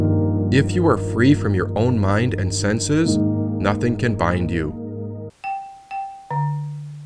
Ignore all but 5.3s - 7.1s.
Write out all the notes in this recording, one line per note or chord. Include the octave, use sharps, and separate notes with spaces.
G5
G5
D3